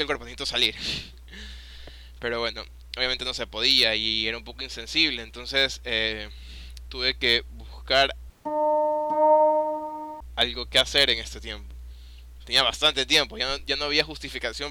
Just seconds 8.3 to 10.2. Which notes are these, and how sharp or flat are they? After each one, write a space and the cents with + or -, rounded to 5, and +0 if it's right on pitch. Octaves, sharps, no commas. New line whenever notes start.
D#4 -45
D#4 -25